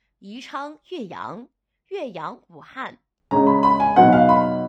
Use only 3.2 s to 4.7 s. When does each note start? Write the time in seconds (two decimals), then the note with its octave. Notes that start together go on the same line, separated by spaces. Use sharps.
3.31 C#3 G#3 C#4 A#5
3.47 B5
3.63 B5
3.80 G#5
3.96 B2 F#3 B3 D#4 F#5
4.12 F5
4.29 B5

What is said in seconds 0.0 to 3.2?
宜昌、岳阳、岳阳、武汉、